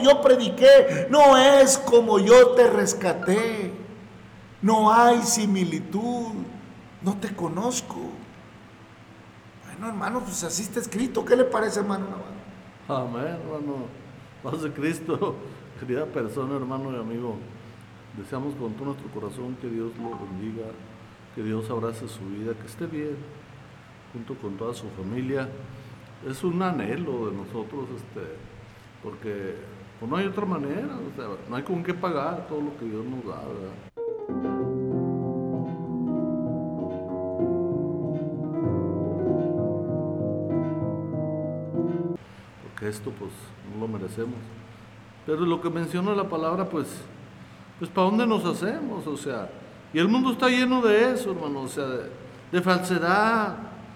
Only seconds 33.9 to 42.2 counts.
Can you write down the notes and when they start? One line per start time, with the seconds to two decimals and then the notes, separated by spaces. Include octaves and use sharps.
33.97 A#4
34.08 A4
34.19 G#4
34.28 F2 G3 G4
34.44 G3 G4
34.60 C3 G3 G4
34.90 C3 F3 F4
35.22 C3
35.53 E3
35.84 E2
36.07 D#4
36.15 E2 E4
36.46 E3
36.77 F#2
37.08 F#2
37.39 F#2 F3 F4
37.71 D3
38.02 D#3
38.33 D#3
38.43 D#4
38.53 E4
38.63 G2 F3 F4
38.95 D#3
39.03 G#4
39.11 G4
39.18 F#4
39.26 D#3 F3 F4
39.57 G#2
39.88 D#3
40.19 G#2
40.50 D#3 E4
40.81 G#2
41.12 D#3
41.43 D#3
41.74 F3 E4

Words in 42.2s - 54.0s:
porque esto pues no lo merecemos. Pero lo que menciona la palabra, pues, pues ¿para dónde nos hacemos? O sea, y el mundo está lleno de eso, hermano, o sea, de falsedad,